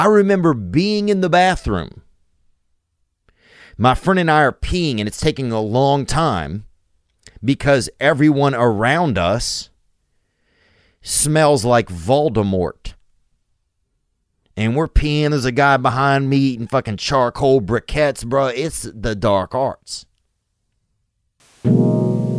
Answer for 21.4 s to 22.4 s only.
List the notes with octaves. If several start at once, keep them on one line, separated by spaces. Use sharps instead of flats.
B2 D3 E3 F#3 G#3 A#3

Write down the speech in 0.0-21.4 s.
remember being in the bathroom. My friend and I are peeing, and it's taking a long time because everyone around us smells like Voldemort. And we're peeing. There's a guy behind me eating fucking charcoal briquettes, bro. It's the dark arts.